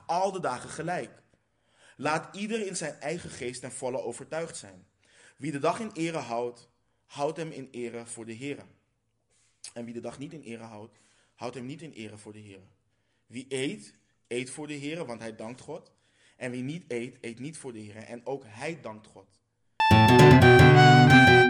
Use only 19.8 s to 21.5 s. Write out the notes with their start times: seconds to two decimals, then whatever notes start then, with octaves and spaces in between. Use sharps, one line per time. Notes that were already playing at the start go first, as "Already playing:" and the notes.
Already playing: A5
19.91 A2
20.08 B2
20.19 B2 D3
20.31 C3
20.42 B2 G5
20.59 B2 D3
20.76 F#5
21.09 C3 G5
21.27 B2